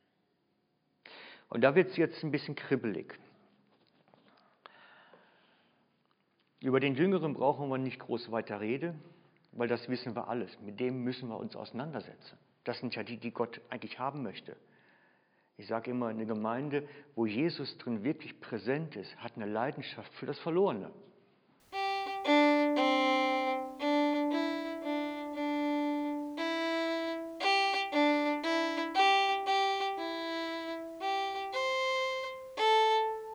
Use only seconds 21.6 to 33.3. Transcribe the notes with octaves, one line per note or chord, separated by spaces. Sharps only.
G4
D4
C4
D4
E4
D4
D4
E4
G4
D4
E4
G4
G4
E4
G4
C5
A4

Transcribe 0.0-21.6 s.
Und da wird es jetzt ein bisschen kribbelig. Über den Jüngeren brauchen wir nicht groß weiter reden, weil das wissen wir alles. Mit dem müssen wir uns auseinandersetzen. Das sind ja die, die Gott eigentlich haben möchte. Ich sage immer, eine Gemeinde, wo Jesus drin wirklich präsent ist, hat eine Leidenschaft für das Verlorene.